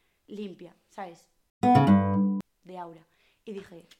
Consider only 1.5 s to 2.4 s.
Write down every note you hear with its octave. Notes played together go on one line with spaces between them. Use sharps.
B3
C#3
G2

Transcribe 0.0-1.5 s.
limpia, ¿sabes?